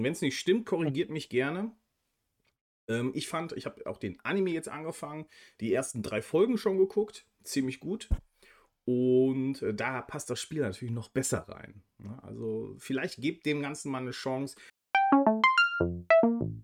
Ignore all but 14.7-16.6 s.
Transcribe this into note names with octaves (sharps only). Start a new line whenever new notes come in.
G5
C#4
A3
C6
F6
F2
E5
A#3
A1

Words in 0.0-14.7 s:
Wenn es nicht stimmt, korrigiert mich gerne. Ähm, ich fand, ich habe auch den Anime jetzt angefangen, die ersten drei Folgen schon geguckt, ziemlich gut. Und äh, da passt das Spiel natürlich noch besser rein. Ne? Also vielleicht gebt dem Ganzen mal eine Chance.